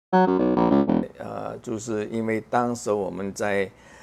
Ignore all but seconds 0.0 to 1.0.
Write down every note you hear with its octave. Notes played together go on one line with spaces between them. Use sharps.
F#3
F#2
B1
A#1
C#2
E1